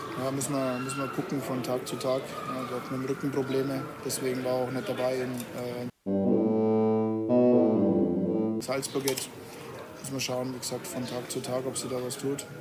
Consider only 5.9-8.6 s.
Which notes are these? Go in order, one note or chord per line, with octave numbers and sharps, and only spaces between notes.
G2
B2
A2
B2
A2
G2
F2
F2
G2
A2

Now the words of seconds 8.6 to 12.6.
Salzburg jetzt. Müssen wir schauen, wie gesagt, von Tag zu Tag, ob sie da was tut.